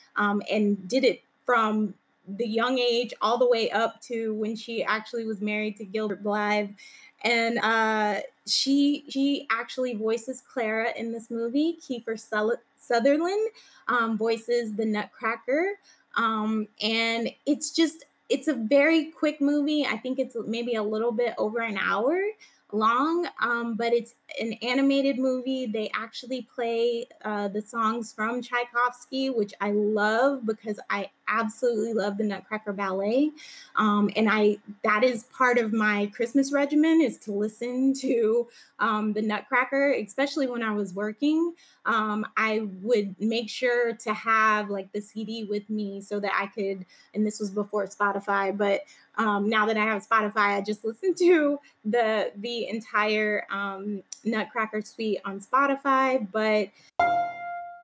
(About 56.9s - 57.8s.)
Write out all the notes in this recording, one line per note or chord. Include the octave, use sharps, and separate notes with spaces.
F5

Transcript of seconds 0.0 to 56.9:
um, and did it from the young age all the way up to when she actually was married to Gilbert Blythe and uh, she she actually voices Clara in this movie. Kiefer Sutherland um, voices the Nutcracker, um, and it's just it's a very quick movie. I think it's maybe a little bit over an hour, long, um, but it's an animated movie. They actually play uh, the songs from Tchaikovsky, which I love because I absolutely love the Nutcracker Ballet, um, and I that is part of my Christmas regimen is to listen to um, the Nutcracker, especially when I was working. Um, I would make sure to have like the CD with me so that I could, and this was before Spotify, but um, now that I have Spotify, I just listen to the the entire um, Nutcracker Suite on Spotify. But